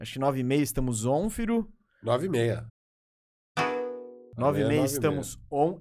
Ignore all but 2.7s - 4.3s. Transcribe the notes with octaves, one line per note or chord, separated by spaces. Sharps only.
B3 D4 E4 F#4 G#4 A#4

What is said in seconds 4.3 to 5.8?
9 e Amanhã, meia estamos on.